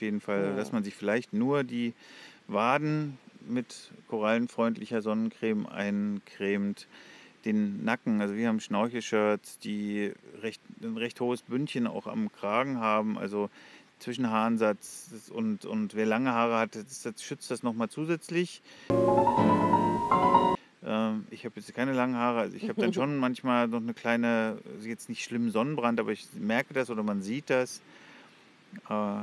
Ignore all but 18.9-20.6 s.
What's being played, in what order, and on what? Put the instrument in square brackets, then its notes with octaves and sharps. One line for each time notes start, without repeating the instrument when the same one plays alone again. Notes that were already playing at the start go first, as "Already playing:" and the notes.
Already playing: [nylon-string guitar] A#2 F#3 A#3 C#4 F4 [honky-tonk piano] C6
[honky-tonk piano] G#5
A5
A#5
[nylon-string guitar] G#2 F3 A3 D4 [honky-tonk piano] B5
[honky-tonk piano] B5
B5
A#5
[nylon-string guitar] F2 D3 F#3 [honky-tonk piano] C6
[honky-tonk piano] B5
A#5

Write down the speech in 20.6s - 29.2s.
Ähm, ich habe jetzt keine langen Haare, also ich habe dann schon manchmal noch eine kleine, jetzt nicht schlimm Sonnenbrand, aber ich merke das oder man sieht das. Äh,